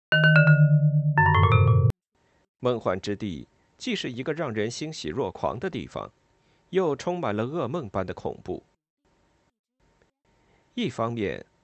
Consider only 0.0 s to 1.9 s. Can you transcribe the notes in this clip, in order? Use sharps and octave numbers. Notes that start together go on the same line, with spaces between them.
D#3
D#3
D3
D3
F#2
G2
A2
A#2
C3
A#2